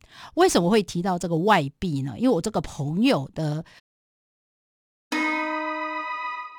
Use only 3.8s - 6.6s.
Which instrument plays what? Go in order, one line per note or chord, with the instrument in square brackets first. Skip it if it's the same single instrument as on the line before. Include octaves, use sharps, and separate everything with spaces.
[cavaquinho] D#4 [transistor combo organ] B5 D#6